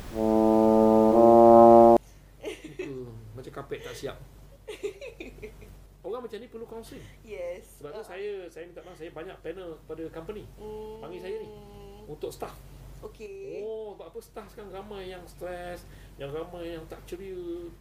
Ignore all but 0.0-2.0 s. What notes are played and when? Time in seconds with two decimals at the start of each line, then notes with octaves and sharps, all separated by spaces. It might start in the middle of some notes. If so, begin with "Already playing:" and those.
0.13 A2
1.13 A#2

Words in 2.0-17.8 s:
Muka macam kapet tak siap. Orang macam ni perlu counselling. Yes. Sebab tu Ah, saya saya minta maaf saya banyak panel pada company Hmm. panggil saya ni. untuk staff. Okey. Oh, sebab apa staff sekarang ramai yang stres, yang ramai yang tak ceria.